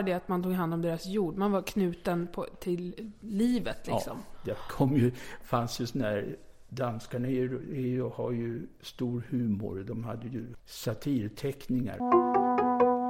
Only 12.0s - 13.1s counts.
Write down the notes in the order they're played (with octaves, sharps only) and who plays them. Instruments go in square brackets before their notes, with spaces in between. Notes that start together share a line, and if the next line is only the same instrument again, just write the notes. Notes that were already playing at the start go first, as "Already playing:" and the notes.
Already playing: [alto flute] B3
[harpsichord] F4
G4
G#4
B4